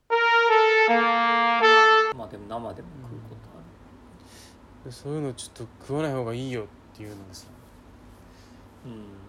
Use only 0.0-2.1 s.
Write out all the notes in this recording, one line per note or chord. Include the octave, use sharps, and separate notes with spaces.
A#4
A4
A#3
A4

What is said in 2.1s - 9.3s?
まあでも生でも食うことある。でそういうのちょっと食わない方がいいよっていうのでさ。うん